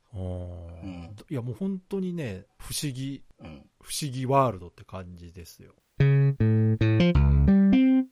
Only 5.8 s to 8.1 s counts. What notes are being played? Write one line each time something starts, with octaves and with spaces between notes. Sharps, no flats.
C#3
A2
A2
F3
C#2
G3
C4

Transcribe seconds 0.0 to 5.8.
うんうんいやもう本当にね、不思議、うん。不思議ワールドって感じですよ。